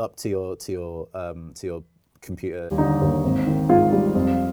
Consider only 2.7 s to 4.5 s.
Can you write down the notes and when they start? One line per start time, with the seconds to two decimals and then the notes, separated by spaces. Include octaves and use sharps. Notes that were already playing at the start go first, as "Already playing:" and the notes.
Already playing: D#2 G3
2.78 D3 D#4
3.01 D#2
3.24 G#1
3.47 D#3
3.69 G#2 F4
3.92 G3
4.15 F2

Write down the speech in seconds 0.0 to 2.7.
up to your to your um, to your computer,